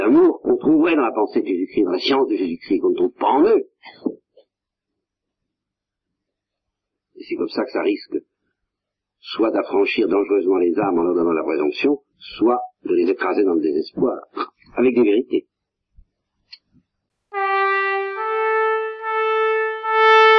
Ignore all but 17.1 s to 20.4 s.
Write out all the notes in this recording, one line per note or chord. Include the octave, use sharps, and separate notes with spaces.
G4
A4
A4
A4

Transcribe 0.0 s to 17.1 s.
l'amour qu'on trouverait dans la pensée de Jésus-Christ, dans la science de Jésus-Christ, qu'on ne trouve pas en eux. Et c'est comme ça que ça risque soit d'affranchir dangereusement les âmes en leur donnant la présomption, soit de les écraser dans le désespoir, avec des vérités.